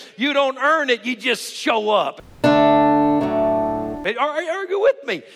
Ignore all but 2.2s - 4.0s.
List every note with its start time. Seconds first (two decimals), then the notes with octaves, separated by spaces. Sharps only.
2.44 D3 A3 D4
3.21 A2 F#3 A3